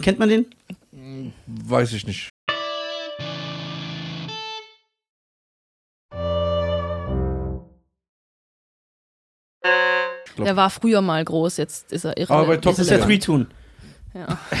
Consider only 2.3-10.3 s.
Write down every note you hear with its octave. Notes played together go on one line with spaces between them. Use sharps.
E4 D5
C#3 E3
A4
F2 D5
C2 F2
F#3 C5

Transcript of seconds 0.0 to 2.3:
Kennt man den? weiß ich nicht.